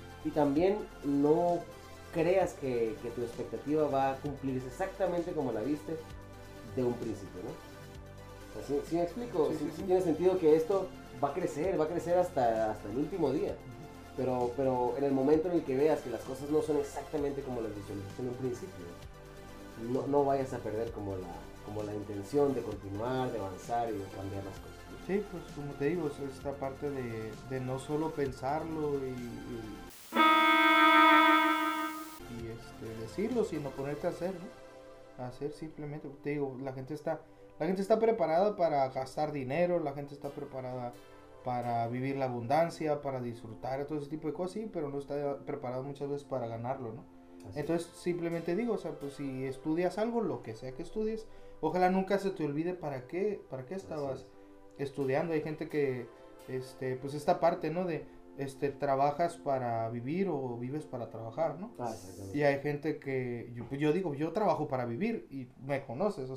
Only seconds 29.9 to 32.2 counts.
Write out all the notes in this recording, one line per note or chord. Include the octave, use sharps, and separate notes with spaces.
D#4 E4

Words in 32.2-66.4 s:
y, este, decirlo, sino ponerte a hacer, ¿no? A hacer simplemente, te digo, la gente está, la gente está preparada para gastar dinero, la gente está preparada para vivir la abundancia, para disfrutar, todo ese tipo de cosas, sí, pero no está preparado muchas veces para ganarlo, ¿no? Así. Entonces simplemente digo, o sea, pues si estudias algo, lo que sea que estudies, ojalá nunca se te olvide para qué, para qué estabas estudiando. Hay gente que, este, pues esta parte, ¿no? De, este, trabajas para vivir o vives para trabajar, ¿no? Ah. Y hay gente que, yo, yo digo, yo trabajo para vivir y me conoces, o